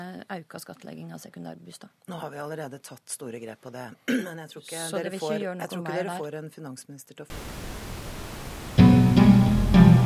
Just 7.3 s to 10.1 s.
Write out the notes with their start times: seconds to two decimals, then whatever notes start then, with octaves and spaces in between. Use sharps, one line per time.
8.78 B1 G#2 F#3 B3
9.16 B1 G3 G#3
9.46 F1
9.74 B2 E3 F3 G3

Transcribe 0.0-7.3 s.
auka skattlegging av sekundærbustad? Nå har vi allerede tatt store grep på det. Men jeg tror ikke, dere, får, jeg tror ikke dere får en finansminister til å